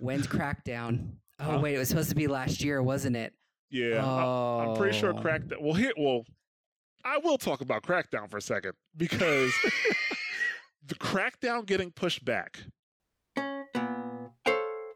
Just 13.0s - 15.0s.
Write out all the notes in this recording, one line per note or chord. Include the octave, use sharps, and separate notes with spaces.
C#4
A#2 B3
A4 C5 C#5 F5 G5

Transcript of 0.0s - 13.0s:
when's Crackdown? Oh Huh? wait, it was supposed to be last year, wasn't it? Yeah, I, am pretty sure Oh. Crackdown. Well, here, well, I will talk about Crackdown for a second because the Crackdown getting pushed back.